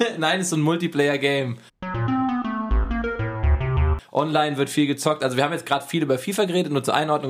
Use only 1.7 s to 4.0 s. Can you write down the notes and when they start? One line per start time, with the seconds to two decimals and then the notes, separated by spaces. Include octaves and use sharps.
1.82 F#3
1.94 A#2
2.08 C4
2.29 B3
2.44 A3
2.71 A1
2.91 A#3
3.04 A#4
3.19 A2
3.43 D2
3.60 C3
3.77 D#2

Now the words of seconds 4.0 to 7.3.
Online wird viel gezockt. Also wir haben jetzt gerade viel über FIFA geredet, nur zur Einordnung.